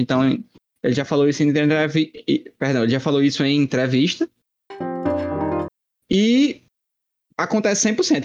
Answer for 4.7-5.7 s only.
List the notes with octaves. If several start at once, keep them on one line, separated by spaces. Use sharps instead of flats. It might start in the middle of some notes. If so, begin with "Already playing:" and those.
Already playing: G4
F3 C4
F2 D4
D#3 G3
D#4
F4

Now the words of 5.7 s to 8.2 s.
e acontece 100%.